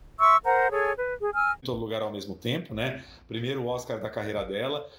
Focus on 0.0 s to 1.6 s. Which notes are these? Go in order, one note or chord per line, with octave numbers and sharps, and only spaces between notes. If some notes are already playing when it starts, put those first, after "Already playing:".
E5 C6 C#6 E6
A#4 C5 F#5 A#5
G#4 A4 C#5 G#5
B4
G#4
G#5 E6 F6